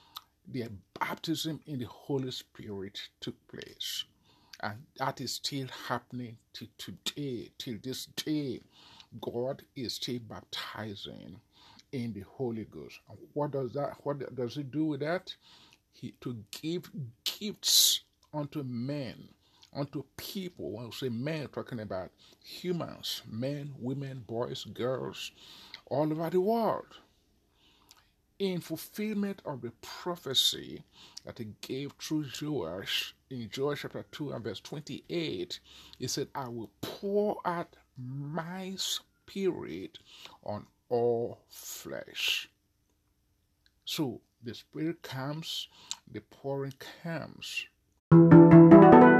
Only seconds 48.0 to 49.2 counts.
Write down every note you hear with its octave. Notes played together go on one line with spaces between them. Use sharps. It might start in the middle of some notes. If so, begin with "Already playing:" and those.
E3
E3 D4
E3 E4
G3 E4
F#4
B3 A4
B4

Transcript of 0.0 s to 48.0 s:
The baptism in the Holy Spirit took place. And that is still happening to today, till this day. God is still baptizing in the Holy Ghost. What does that what does he do with that? He, to give gifts unto men, unto people. When we say men, talking about humans, men, women, boys, girls, all over the world. In fulfillment of the prophecy that he gave through Joel in Joel chapter 2 and verse 28, he said, I will pour out my spirit on all flesh. So the Spirit comes, the pouring comes.